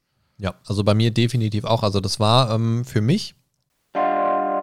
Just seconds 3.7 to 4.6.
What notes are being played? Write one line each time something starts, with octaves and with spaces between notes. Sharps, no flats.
G3 D4 F4 D#5 F#5 C6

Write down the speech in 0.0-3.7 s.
Ja, also bei mir definitiv auch. Also das war ähm, für mich